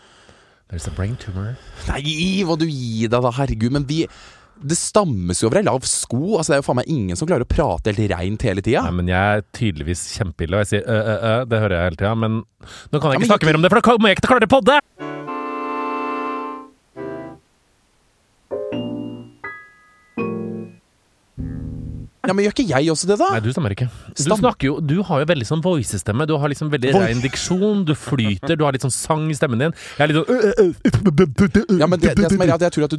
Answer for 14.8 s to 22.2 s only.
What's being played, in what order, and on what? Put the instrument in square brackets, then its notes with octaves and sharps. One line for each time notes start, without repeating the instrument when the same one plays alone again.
[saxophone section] D3 E4 F#4 C#5
C4 D4 F4 G#4 A4
D#2 C3 E4 G4
[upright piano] G#4 C5 D5
A#1 B3 D4 F7
D#6 G#6 B6
A2 F3 G3 A#4 C#6 D#7
[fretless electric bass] D1 A1 D#2 C4